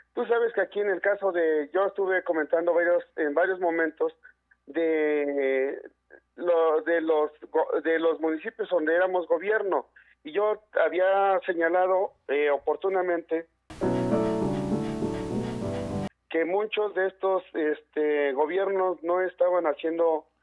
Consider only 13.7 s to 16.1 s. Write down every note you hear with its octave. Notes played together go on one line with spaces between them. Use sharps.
B2 F#3 C#4 E4
F#3 A3 E4 A4 D5
C#3 G3 D4 F#4
D3 A3 E4
A2 F#3 A3 D4
B2 F#3 A3
G2 E3 G3 B3 E4
D3 G3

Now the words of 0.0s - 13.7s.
Tú sabes que aquí en el caso de, yo estuve comentando varios en varios momentos de lo, de los de los municipios donde éramos gobierno y yo había señalado eh, oportunamente